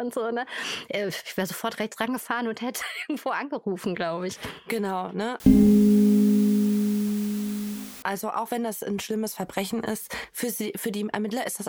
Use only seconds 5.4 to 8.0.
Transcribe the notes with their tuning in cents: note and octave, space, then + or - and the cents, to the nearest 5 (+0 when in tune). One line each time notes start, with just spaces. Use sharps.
G#3 +0 C4 +0